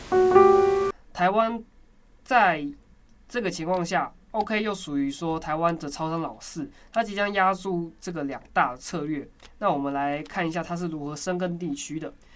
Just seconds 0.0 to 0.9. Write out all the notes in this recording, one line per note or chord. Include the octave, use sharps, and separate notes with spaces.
F#4
F#4
G4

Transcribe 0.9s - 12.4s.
台湾在 这个情况下，OK 又属于说台湾的超商老四，它即将押注这个两大策略。那我们来看一下它是如何深耕地区的。